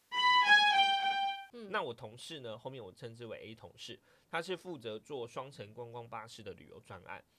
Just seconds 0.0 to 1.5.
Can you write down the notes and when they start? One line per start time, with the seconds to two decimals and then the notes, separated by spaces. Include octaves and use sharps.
0.15 B5
0.45 G#5
0.74 G5
1.02 G5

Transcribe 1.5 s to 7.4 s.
嗯，那我同事呢？后面我称之为 A 同事，他是负责做双层观光巴士的旅游专案。